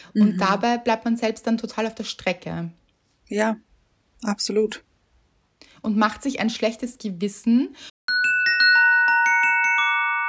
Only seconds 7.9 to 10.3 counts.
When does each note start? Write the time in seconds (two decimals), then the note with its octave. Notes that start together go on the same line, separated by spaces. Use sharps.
8.08 F#6
8.24 E7
8.46 A#6
8.60 F#6
8.75 A#5
9.08 A#5
9.26 C#7
9.43 E7
9.64 C#7
9.78 D6